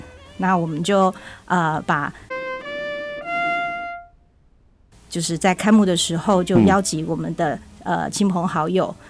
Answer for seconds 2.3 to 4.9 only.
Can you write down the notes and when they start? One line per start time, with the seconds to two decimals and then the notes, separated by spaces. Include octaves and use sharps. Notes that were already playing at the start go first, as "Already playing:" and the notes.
Already playing: C5
2.65 D5
3.25 F5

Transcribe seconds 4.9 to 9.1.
就是在开幕的时候就邀集我们的、嗯、呃亲朋好友，